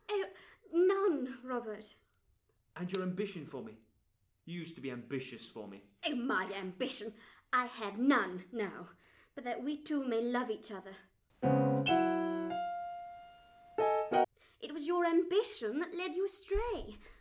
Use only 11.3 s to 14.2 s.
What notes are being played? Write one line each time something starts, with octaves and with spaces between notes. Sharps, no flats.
C#3 G#3 B3 C4
F#3 E4 F#5 E7 G7
F5
A4 D#5 G#5
B3 F#4 A#4 D#5 F#5 G5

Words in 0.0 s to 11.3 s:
Oh, none, Robert. And your ambition for me? You used to be ambitious for me. Oh, my ambition. I have none now, but that we two may love each other.